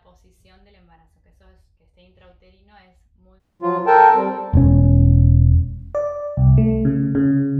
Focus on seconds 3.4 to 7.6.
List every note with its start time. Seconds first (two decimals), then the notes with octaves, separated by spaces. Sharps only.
3.62 F3 F#3 F4
3.87 A4 A#4 G5 A5
4.15 G3 C4
4.53 E1 C#4
5.95 D5
6.37 C2
6.58 A3
6.85 C#3
7.15 C#3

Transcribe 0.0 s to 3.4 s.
posición del embarazo, que eso es que esté intrauterino es muy